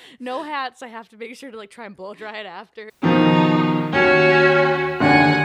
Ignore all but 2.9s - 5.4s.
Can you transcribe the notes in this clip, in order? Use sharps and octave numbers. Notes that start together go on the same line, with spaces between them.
B2 D#3 F3 D#4
D#2 C#4 F#4
F#1 D#2 D3 F#5 G#5